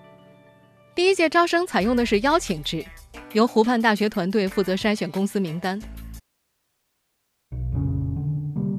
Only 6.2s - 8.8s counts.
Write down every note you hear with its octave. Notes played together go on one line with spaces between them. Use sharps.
B1
F1 A#2 C#3 C#4
D3
C3 G3 A#3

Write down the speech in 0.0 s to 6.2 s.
第一届招生采用的是邀请制，由湖畔大学团队负责筛选公司名单。